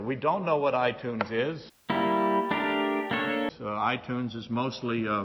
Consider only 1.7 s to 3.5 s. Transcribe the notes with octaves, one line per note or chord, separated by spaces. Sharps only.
G3 A#3 E4
A3 D4 G4 A#4
A#3 D4 A4 C#5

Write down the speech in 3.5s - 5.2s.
Uh, iTunes is mostly